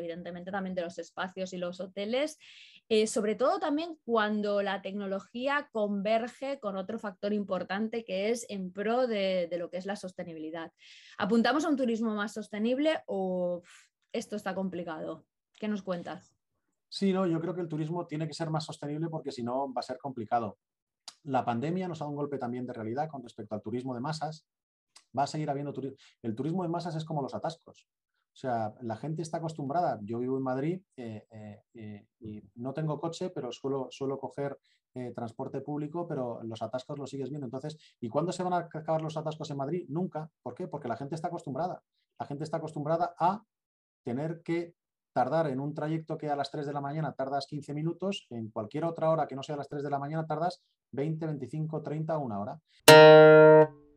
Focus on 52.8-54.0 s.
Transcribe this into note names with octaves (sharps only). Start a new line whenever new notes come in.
D#3